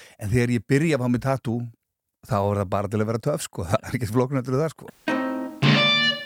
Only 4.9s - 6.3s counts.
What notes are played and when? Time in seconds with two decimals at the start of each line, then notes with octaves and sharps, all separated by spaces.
5.08 A2 C4 D#4
5.63 D#2 A#2 D3 G#3
5.76 D5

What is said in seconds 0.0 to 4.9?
en þegar ég byrja að fá mig tattoo þá er það bara til að vera töf sko, það er ekki flókn eftir það sko.